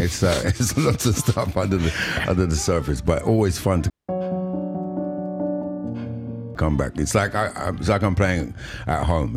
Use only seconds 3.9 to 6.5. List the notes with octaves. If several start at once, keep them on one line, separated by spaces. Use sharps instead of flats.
F#3 C#5
F#3
D4
F#3
D4
F#3
D4
D4
A#2
A#2
A#3